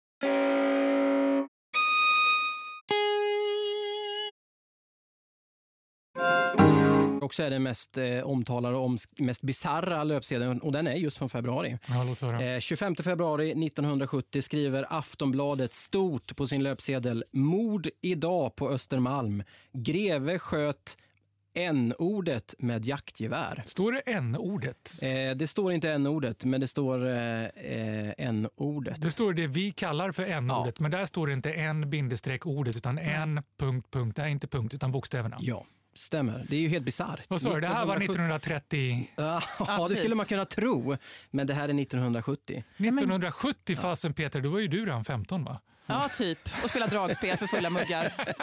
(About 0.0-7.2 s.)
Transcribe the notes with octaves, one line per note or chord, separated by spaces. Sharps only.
C#4 G4
D#6
G#4
C5 F5
G#2 D#3 G3 G#3 C#4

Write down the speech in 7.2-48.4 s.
också är den mest eh, omtalade och mest bizarra löpsedeln. Och den är just från februari. Ja. Eh, 25 februari 1970 skriver Aftonbladet stort på sin löpsedel Mord idag på Östermalm. Greve sköt N-ordet med jaktgevär. Står det N-ordet? Eh, det står inte N-ordet, men det står eh, eh, N-ordet. Det står det vi kallar för N-ordet, men där står det inte en bindestreck ordet utan en punkt, punkt. Nej, inte punkt, utan bokstäverna. Ja. Stämmer. Det är ju helt bisarrt. Vad sa du? Det här var 1930? Ja, ja, det skulle man kunna tro. Men det här är 1970. 1970 fasen Peter, då var ju du redan 15 va? Ja, typ. Och spela dragspel för fulla muggar.